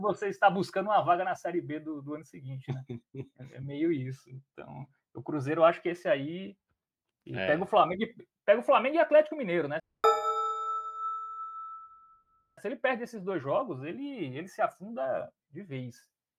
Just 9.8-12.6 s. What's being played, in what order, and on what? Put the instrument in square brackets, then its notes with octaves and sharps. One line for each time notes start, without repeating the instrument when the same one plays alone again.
[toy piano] A4 D#5 G#5 [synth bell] E6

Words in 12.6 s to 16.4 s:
Se ele perde esses dois jogos, ele, ele se afunda de vez.